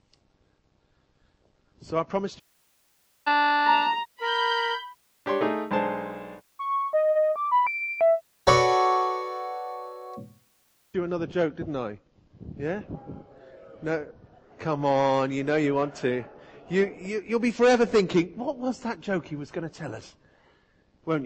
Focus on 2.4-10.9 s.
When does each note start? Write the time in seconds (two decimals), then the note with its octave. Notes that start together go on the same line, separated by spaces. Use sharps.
3.27 D4
3.67 A#5
4.21 A#4 B5 G6
5.26 D4 G4 C#5 C6
5.41 A3 D#4 G#4
5.71 B1 G#3 D4 C5 A5
6.59 C#6
6.93 D#5
7.15 D#5
7.36 D6
7.51 B5
7.67 D7
8.01 E5
8.47 F#4 A4 B4 C#5 D5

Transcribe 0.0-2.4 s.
So I promised